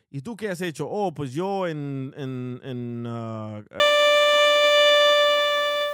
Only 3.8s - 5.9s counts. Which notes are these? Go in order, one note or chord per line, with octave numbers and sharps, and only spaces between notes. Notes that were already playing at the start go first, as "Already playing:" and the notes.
Already playing: D5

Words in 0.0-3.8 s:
¿Y tú qué has hecho? Oh, pues yo en, en, en ah,